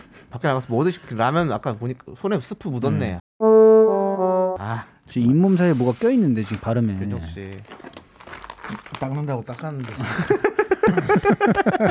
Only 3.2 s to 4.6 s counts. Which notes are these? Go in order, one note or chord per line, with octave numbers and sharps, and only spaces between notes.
A3
G3
F#3